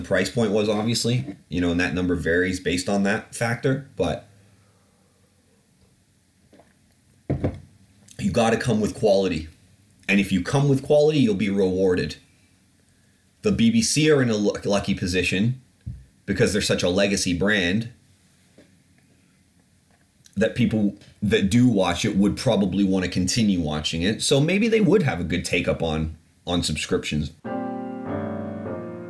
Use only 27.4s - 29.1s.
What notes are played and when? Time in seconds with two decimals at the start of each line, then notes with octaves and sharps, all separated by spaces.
27.44 A#2 G3 C4 G4 D5
28.05 A1 G2 D#3 A3 D4
28.65 A#2 F3 A#3 D#4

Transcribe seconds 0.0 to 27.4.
the price point was, obviously. You know, and that number varies based on that factor. But you got to come with quality. And if you come with quality, you'll be rewarded. The BBC are in a lucky position because they're such a legacy brand that people that do watch it would probably want to continue watching it. So maybe they would have a good take up on on subscriptions.